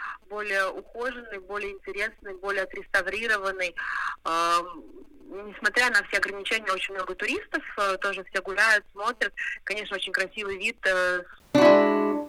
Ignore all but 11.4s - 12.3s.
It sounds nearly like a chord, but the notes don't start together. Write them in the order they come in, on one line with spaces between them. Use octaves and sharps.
D4 F#4 E4 G#3